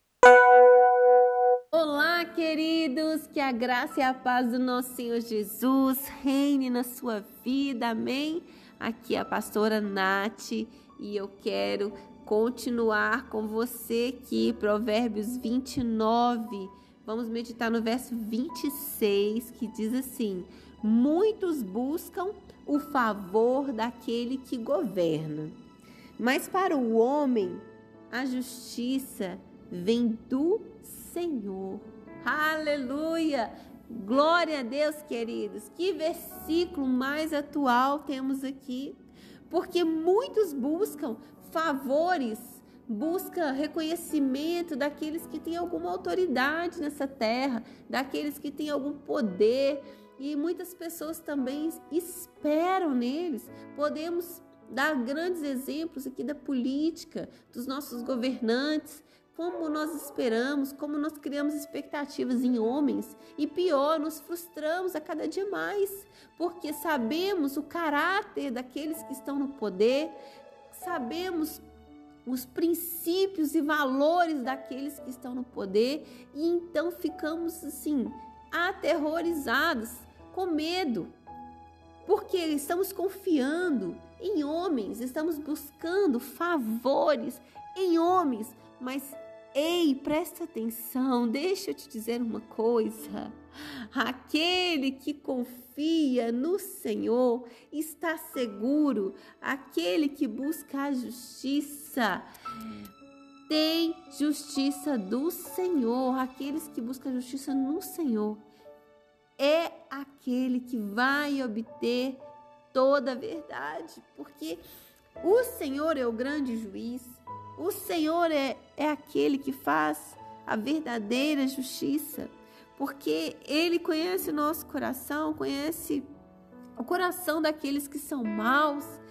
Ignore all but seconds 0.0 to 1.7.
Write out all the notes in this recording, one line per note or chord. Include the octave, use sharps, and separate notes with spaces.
B4 F#5